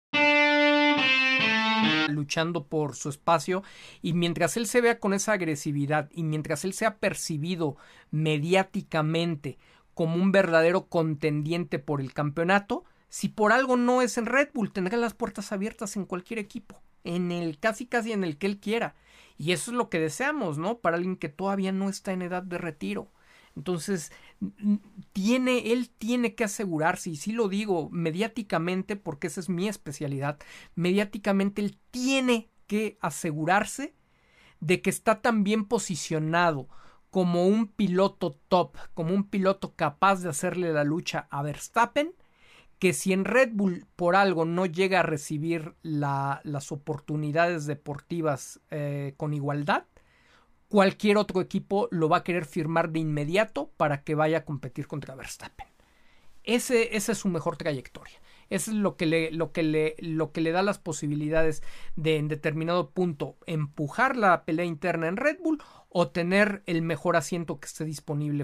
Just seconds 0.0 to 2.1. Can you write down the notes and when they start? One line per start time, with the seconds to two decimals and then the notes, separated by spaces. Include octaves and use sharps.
0.14 D4
0.98 C4
1.40 A3
1.83 D#3